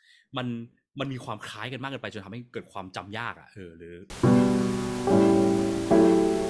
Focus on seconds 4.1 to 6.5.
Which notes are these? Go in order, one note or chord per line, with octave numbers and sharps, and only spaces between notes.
B2 G3 B3
A2 G3 C#4 G4
F#3 A3 E4 G4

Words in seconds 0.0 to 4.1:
มันมันมีความคล้ายกันมากเกินไปจนทำให้เกิดความจำยากอะเออหรือ